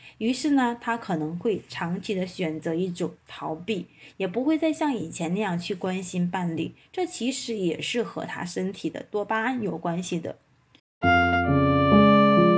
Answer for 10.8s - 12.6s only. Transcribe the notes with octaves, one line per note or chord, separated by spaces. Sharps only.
F2 F5
C#3 D5
G#3
F3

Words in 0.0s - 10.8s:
于是呢，他可能会长期的选择一种逃避，也不会再像以前那样去关心伴侣。这其实也是和他身体的多巴胺有关系的。